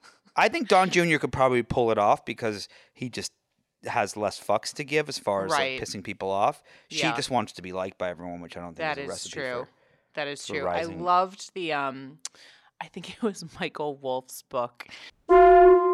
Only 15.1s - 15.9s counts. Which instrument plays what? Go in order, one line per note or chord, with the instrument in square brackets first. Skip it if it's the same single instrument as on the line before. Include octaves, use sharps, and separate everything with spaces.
[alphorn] F4 [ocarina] F#4